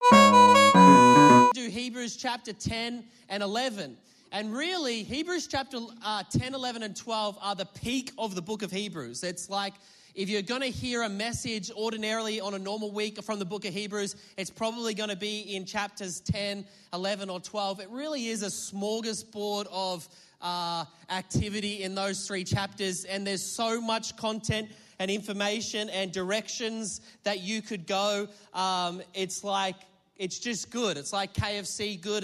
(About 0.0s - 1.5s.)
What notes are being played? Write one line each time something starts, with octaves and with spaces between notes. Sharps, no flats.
B4
G#2 C#5
B4
B4
C#5
F#2 B4
C#3
B2
D3
B2